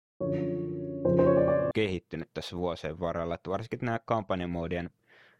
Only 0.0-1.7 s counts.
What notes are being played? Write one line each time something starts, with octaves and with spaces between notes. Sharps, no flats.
F#2 D3 F3 C#5
F2 C#3 F3 C5
C5
C#5
D5
D5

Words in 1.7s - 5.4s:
kehittynyt tässä vuosien varrella, että varsinkin nämä kampanjamoodien